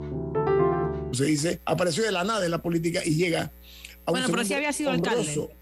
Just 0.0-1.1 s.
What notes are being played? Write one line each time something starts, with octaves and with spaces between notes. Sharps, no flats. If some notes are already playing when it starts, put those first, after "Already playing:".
Already playing: D2
C3 E3
D2 A4
G4
C3 E3 F4
G4
D2